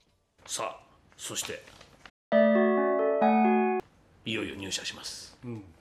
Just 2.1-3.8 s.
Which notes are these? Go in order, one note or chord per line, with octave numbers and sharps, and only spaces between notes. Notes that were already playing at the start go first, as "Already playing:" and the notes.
A3 D5 E5
F#4
C#4
A4
A3 F#5 G#5
F#4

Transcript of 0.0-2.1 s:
さあそして